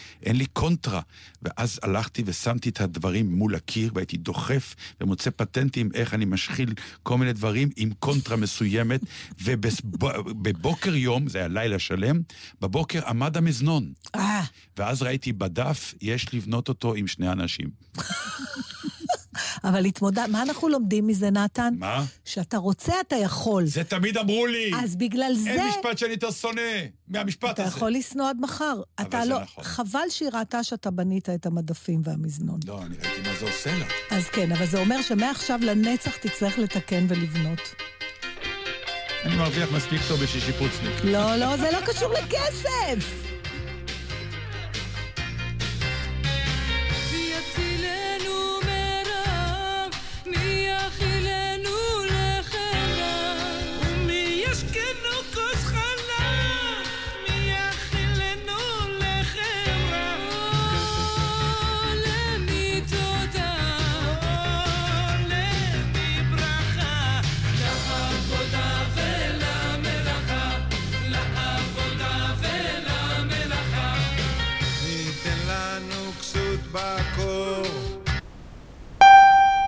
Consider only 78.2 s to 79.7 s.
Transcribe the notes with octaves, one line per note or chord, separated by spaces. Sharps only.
G5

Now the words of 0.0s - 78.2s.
אין לי קונטרה. ואז הלכתי ושמתי את הדברים מול הקיר, והייתי דוחף ומוצא פטנטים איך אני משחיל כל מיני דברים עם קונטרה מסוימת, ובבוקר יום, זה היה לילה שלם, בבוקר עמד המזנון. אה, ואז ראיתי בדף, יש לבנות אותו עם שני אנשים. אבל התמודד... מה אנחנו לומדים מזה, נתן? מה? שאתה רוצה, אתה יכול. זה תמיד אמרו לי! אז בגלל זה... אין משפט שאני יותר שונא מהמשפט אתה הזה. יכול לשנוא עד מחר. אתה לא... נכון. חבל שהיא ראתה שאתה בנית את המדפים והמזנון. לא, אני ראיתי מה זה עושה לה. אז כן, אבל זה אומר שמעכשיו לנצח תצטרך לתקן ולבנות. אני מרוויח מספיק טוב בשביל שיפוצניק. לא, לא, זה לא קשור לכסף!